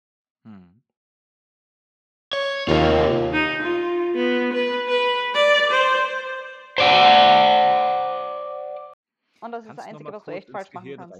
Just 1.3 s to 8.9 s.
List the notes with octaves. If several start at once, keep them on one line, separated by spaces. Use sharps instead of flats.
C#5
D#2 C3 F4
D#4
F4
B3
B4
B4
D5
C5
C5 D5 F#5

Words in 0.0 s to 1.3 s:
Hm.